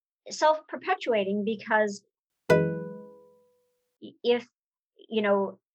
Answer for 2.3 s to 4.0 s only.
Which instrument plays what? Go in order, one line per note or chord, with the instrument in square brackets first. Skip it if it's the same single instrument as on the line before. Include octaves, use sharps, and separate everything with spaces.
[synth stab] F#2 E3 G#3 [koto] B4